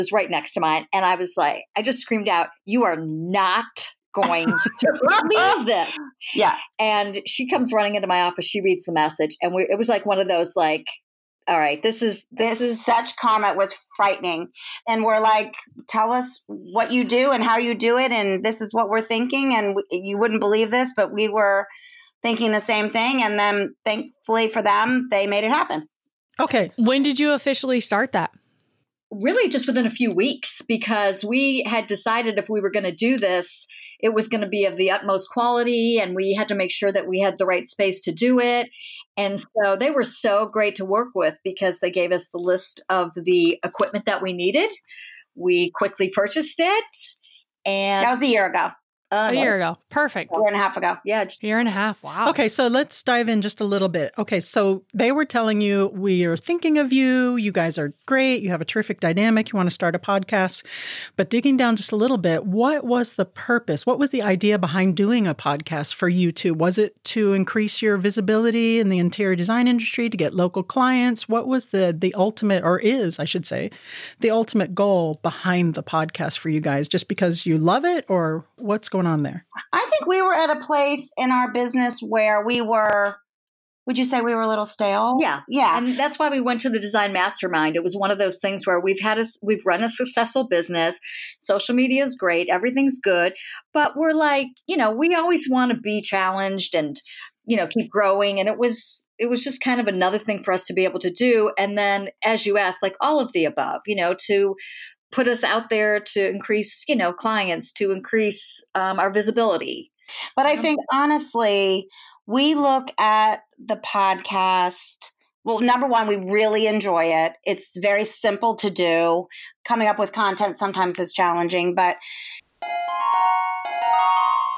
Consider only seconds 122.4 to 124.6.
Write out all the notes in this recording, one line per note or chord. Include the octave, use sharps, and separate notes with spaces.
F5 G#5
G#5 C6
A#5 C#6
F#5 A#5
F5 G#5
F#5 A#5
D#6
A#5 C#6
C6 D#6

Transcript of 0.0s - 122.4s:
is right next to mine. And I was like, I just screamed out, You are not going to believe this. Yeah. And she comes running into my office. She reads the message, and we, it was like one of those like, all right, this is This is such karma. It was frightening. And we're like, tell us what you do and how you do it. And this is what we're thinking. And we, you wouldn't believe this, but we were thinking the same thing. And then thankfully for them, they made it happen. Okay. When did you officially start that? really just within a few weeks because we had decided if we were going to do this, it was going to be of the utmost quality, and we had to make sure that we had the right space to do it. And so they were so great to work with because they gave us the list of the equipment that we needed. We quickly purchased it, and That was a year ago, uh, A year ago. Perfect. a year and a half ago. yeah, Year and a half. Wow. Okay, so let's dive in just a little bit. Okay, so they were telling you we are thinking of you. You guys are great. You have a terrific dynamic. You want to start a podcast. But digging down just a little bit, what was the purpose? What was the idea behind doing a podcast for you two? Was it to increase your visibility in the interior design industry, to get local clients? What was the the ultimate or is, I should say, the ultimate goal behind the podcast for you guys? Just because you love it or what's going on there? I think we were at a place in our business where we were, would you say we were a little stale? Yeah. Yeah. and that's why we went to the design mastermind it was one of those things where we've had a we've run a successful business social media is great everything's good but we're like you know we always want to be challenged and you know keep growing and it was it was just kind of another thing for us to be able to do and then as you asked like all of the above you know to put us out there to increase you know clients to increase um, our visibility But I think honestly, we look at the podcast. Well, number one, we really enjoy it. It's very simple to do. Coming up with content sometimes is challenging, but